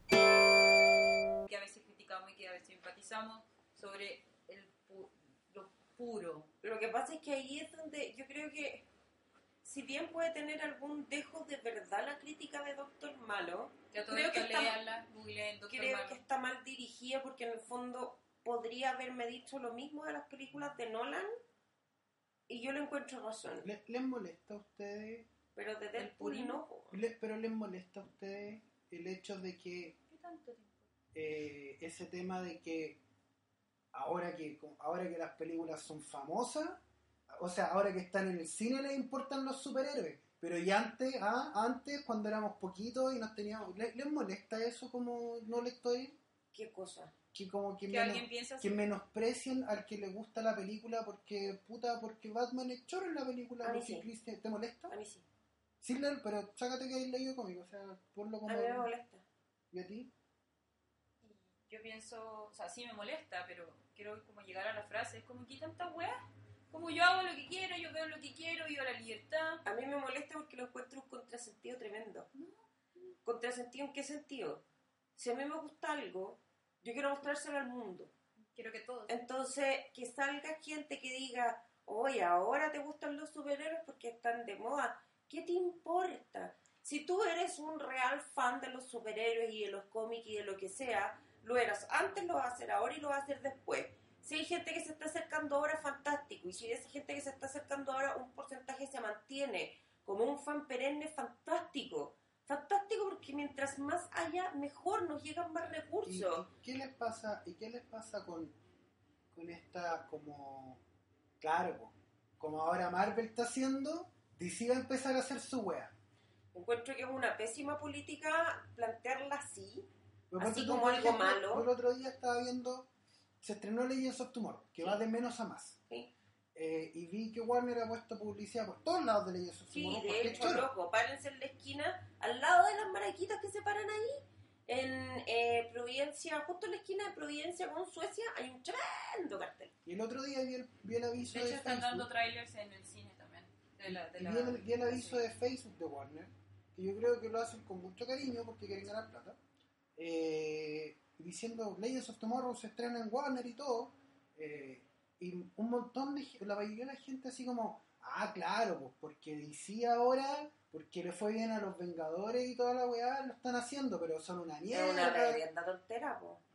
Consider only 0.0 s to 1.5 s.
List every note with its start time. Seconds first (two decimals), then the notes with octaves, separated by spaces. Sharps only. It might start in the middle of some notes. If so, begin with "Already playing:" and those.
0.12 G3 A4 C5 E5 D7